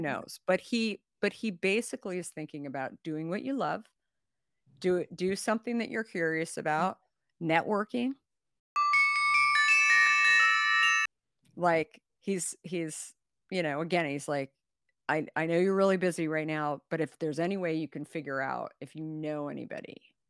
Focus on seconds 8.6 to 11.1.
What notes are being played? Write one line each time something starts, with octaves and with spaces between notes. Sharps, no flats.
D6
C#7
C#7
D7
A6
E7
A#6
A6
A6
E6
F7